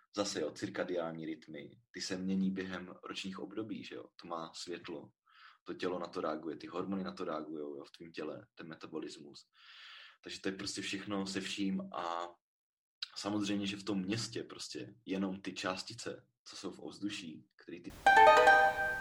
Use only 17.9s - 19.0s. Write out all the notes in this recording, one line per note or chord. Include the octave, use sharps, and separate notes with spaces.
G5
A4
D#5
B4
G5